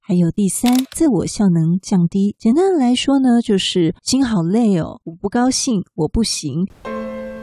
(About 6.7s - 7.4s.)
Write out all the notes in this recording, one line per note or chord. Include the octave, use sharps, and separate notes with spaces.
A3 C5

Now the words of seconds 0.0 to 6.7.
还有第三，自我效能降低。简单的来说呢，就是心好累哦，我不高兴，我不行。